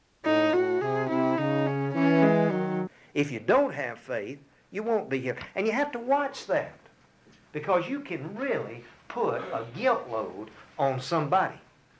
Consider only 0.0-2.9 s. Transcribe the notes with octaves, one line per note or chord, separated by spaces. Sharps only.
A2 D#4
A2 F#4
C3 G#4
C3 E4
C#3 D#4
C#4
E3 C#4
G#3
D#3 F#3